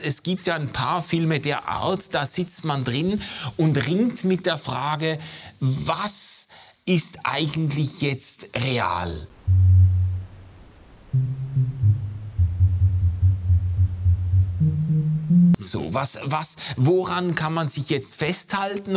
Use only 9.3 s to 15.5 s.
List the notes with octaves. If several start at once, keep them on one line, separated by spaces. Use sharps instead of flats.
F#2
C3
C3
G#2
F2
F#2
F#2
F2
F#2
F2
F#2
F2
F#2
D#3
D#3
F3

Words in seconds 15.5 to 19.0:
So, was, was, woran kann man sich jetzt festhalten